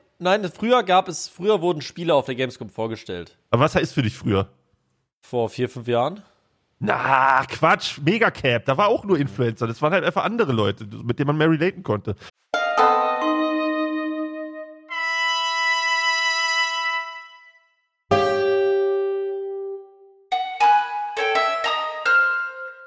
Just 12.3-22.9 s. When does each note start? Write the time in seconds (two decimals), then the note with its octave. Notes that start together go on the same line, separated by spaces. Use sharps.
12.54 D#5 F5
12.78 B3 C4 A4 D#6
13.22 D#4 C6
14.92 E5 B5
18.11 G4 C#5 F5
20.32 F#5
20.60 G#5 B5 D#6 F#6
21.17 A4 C#5 G5
21.35 E5
21.64 D#5 A#5 D#6
22.06 C5 F6 F#6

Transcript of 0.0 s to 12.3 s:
nein, früher gab es, früher wurden Spiele auf der Gamescom vorgestellt. Aber was heißt für dich früher? Vor vier, fünf Jahren? Na, Quatsch, Megacap, da war auch nur Influencer. Das waren halt einfach andere Leute, mit denen man mehr relaten konnte.